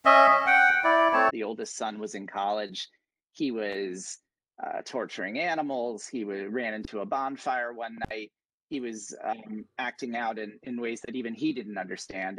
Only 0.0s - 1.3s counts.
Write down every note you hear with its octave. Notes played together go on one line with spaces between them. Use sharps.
C#4 D#5 E5
C#4
F#5 G5
E4 D5
A3 C4 C#5 A5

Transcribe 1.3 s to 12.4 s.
the oldest son was in college he was uh, torturing animals he ran into a bonfire one night he was um, acting out in, in ways that even he didn't understand.